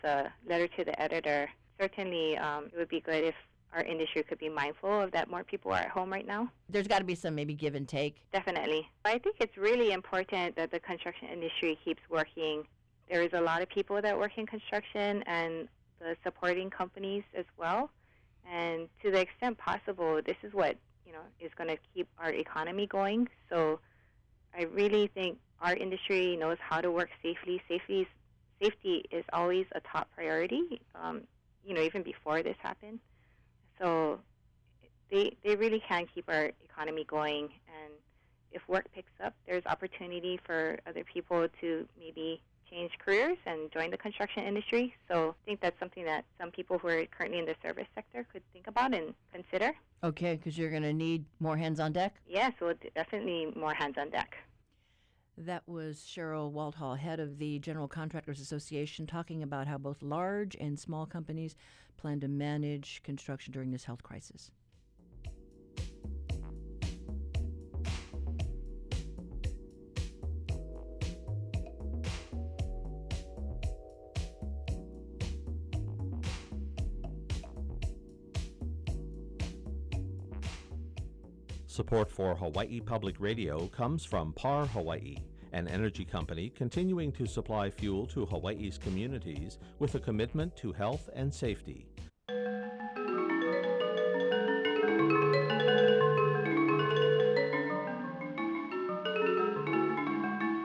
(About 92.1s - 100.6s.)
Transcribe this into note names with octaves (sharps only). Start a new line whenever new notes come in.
G#3 B4
G#3
A3
A3
B3 G#4
F#4
F#3 E4
C#4 E4
B4
F#3
C#5
A3 B4
F#3 A4
F#3 B4
C#4
B4
G#3 A4
C#4
D4 A4
G#4
G#3
E4
D3 E4
G#4
D3
G#4
D3 C#5
A3 A4
B4
G#3 A4
B4
G#3 A4
D3
D3 G#4
G#3
E4
D4
E4
D3 G#4
A4
D3
A4
B4
D3 A4
G#3 B4
C#4 C#5
C#4 D4
F#3
B3
E3
D4
A3 E4
D4
C#4 F#4
F#3
F#3 A4
G#4
C#4 F#4
G#3 G#4
D3
E4
A3 F#4
A3
D4
G#3 E4
G#3
A3 E4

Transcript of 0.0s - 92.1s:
a letter to the editor certainly um, it would be good if our industry could be mindful of that more people are at home right now. There's got to be some maybe give and take. Definitely. I think it's really important that the construction industry keeps working. There is a lot of people that work in construction and the supporting companies as well. And to the extent possible, this is what, you know, is going to keep our economy going. So I really think our industry knows how to work safely. Safety safety is always a top priority. Um, you know, even before this happened. So they they really can keep our economy going, and if work picks up, there's opportunity for other people to maybe change careers and join the construction industry. So I think that's something that some people who are currently in the service sector could think about and consider. Okay, because you're going to need more hands on deck? Yes, yeah, so definitely more hands on deck. That was Cheryl Walthall, head of the General Contractors Association, talking about how both large and small companies plan to manage construction during this health crisis. Support for Hawaii Public Radio comes from PAR Hawaii, an energy company continuing to supply fuel to Hawaii's communities with a commitment to health and safety.